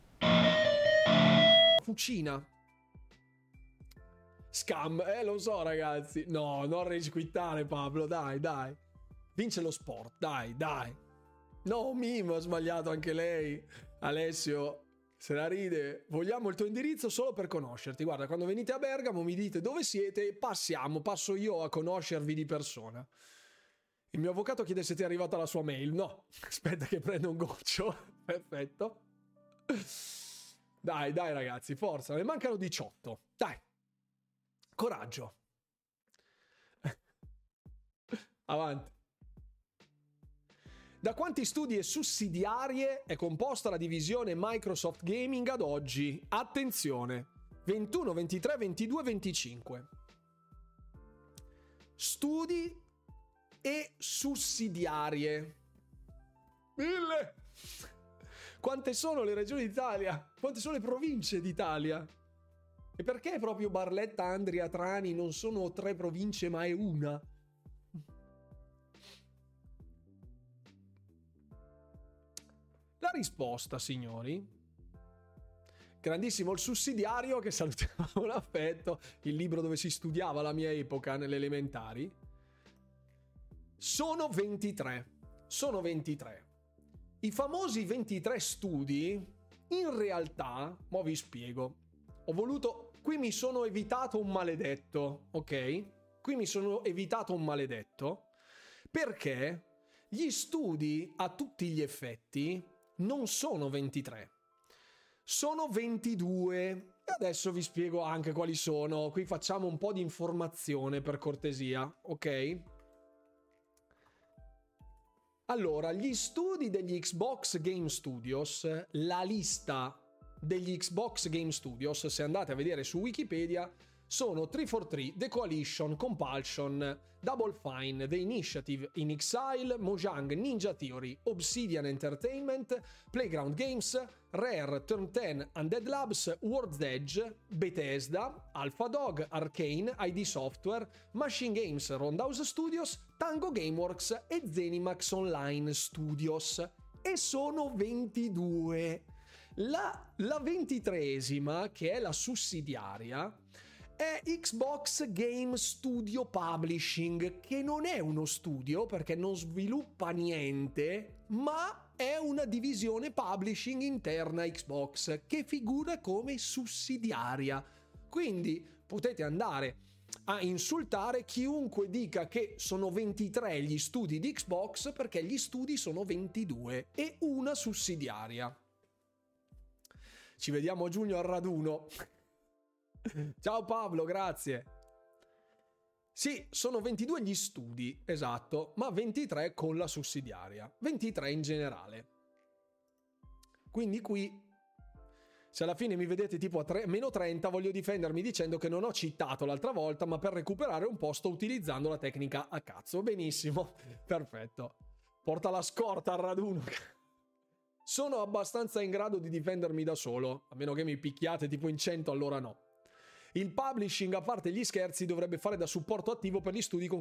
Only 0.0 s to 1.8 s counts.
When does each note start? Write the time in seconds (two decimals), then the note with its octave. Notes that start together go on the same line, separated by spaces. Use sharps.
0.22 F2 C#3 F3 A#3 D#5
0.43 D#5
0.65 D5
0.86 D#5
1.06 C#3 F3 A3 D4 E5